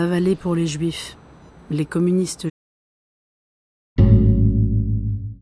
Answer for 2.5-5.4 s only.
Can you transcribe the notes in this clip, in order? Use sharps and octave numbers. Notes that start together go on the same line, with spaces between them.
G#1 F#2 A2